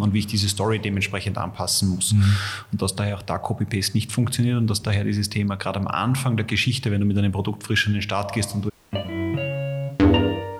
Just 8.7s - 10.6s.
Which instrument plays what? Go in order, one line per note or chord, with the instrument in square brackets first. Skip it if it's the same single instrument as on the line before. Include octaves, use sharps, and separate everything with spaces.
[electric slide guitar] G2 D5
F#2 E4
C#3 C#5
[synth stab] E2 G2
[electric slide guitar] A#4 D5 A#5